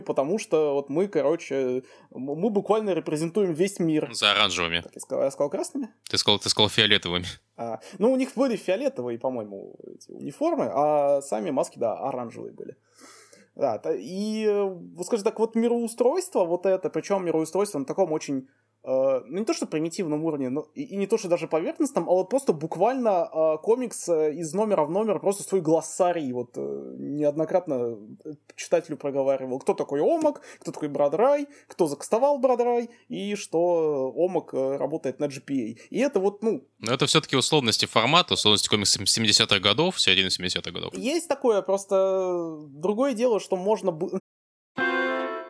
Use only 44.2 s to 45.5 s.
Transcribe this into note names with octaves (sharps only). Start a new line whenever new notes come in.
C4 F4 F#4 B4 C5
E4 F#4 A4